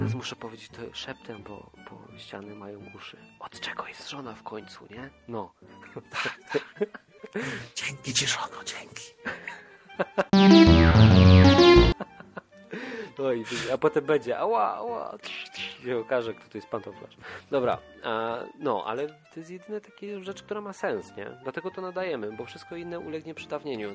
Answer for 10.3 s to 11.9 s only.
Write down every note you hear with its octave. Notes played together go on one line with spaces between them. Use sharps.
G3
E4
E2
A2
F#2
F#2
C#4
F4
A#1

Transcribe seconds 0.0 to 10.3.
Teraz muszę powiedzieć to szeptem, bo, bo ściany mają uszy. Od czego jest żona w końcu, nie? No. Dzięki ci, żono, dzięki.